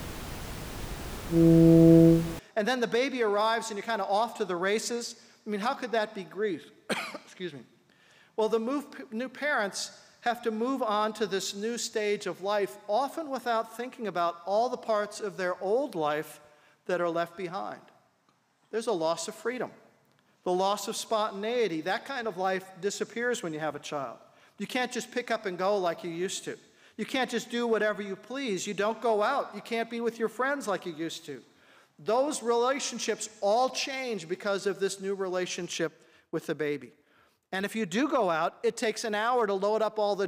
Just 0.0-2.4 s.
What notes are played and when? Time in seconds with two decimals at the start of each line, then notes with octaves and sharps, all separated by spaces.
1.31 E3